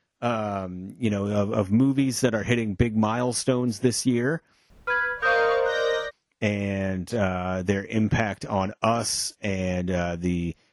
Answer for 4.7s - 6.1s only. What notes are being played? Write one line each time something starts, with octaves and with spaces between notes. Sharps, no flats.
B4 F6 G#6
A#4 C5 D5 D#5 F5 C#6 D#6 G6
D5 F#6 G6 A#6